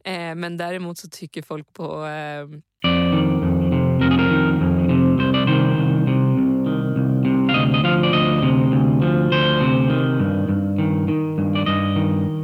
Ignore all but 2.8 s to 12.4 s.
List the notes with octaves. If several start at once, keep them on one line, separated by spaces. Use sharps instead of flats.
F2 D5
D#3
F2
C3
F2 A#4
G#4
A#4
D#3
F2
C3
C2 C5
D5
D#3 C5
C2
C3
C2
D#3
C2
C3
F5
D2 D#5
D#5
F3 F5
D5
D2 D#5
C3
D2
F3
D2 C5
C3
D#3
G2
G2
D#3
D#3
G2
D5
G2 D#5
D#3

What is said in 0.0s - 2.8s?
Eh, men däremot så tycker folk på, eh,